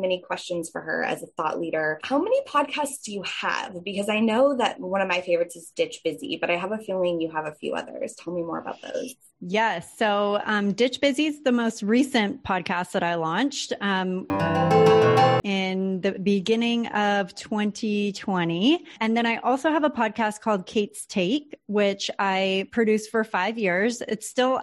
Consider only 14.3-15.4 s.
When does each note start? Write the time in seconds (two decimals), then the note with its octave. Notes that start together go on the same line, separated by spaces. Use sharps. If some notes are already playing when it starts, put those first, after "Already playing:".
Already playing: G2 G3
14.40 E3
14.55 C4
14.71 C4 A4
14.86 A3 E4
15.02 B2
15.17 C4 A4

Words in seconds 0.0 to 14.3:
many questions for her as a thought leader. How many podcasts do you have? Because I know that one of my favorites is Ditch Busy, but I have a feeling you have a few others. Tell me more about those. Yes. So, um, Ditch Busy is the most recent podcast that I launched um,